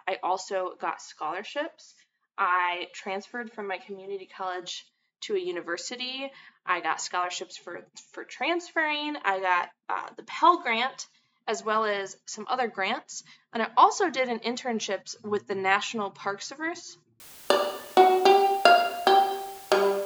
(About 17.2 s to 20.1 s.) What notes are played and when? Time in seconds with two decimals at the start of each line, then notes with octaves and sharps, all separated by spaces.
17.50 D5
17.97 F#4
18.25 G4
18.65 F5
19.07 G4
19.72 G3